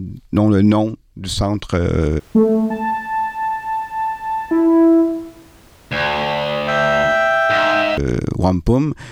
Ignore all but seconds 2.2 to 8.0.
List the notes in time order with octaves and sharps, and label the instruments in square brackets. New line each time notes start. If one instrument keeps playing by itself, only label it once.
[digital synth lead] A3
A5
E4
[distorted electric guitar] D2
[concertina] E5 G5
[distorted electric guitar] G#2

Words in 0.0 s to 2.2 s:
dont le nom du centre